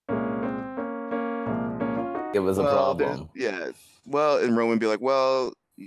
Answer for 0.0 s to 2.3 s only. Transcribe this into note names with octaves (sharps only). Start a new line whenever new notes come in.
C2 A#2 G#3 A#3 C#4
C4
A#3 C#4
A#3 C#4
C2 A#2 F3 G#3 A#3
A#3 C#4
C#4 F4
D#4 F#4